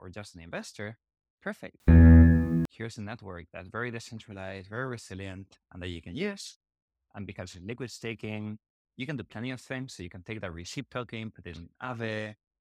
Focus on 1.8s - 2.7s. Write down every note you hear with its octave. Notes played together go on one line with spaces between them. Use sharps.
E2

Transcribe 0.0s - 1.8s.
or just an investor, perfect.